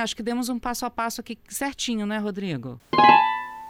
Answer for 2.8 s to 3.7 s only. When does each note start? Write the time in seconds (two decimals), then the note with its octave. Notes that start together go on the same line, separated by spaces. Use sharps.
2.93 C6
2.98 G#5
3.03 B5
3.09 A5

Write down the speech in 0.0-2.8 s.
Acho que demos um passo a passo aqui certinho, né, Rodrigo?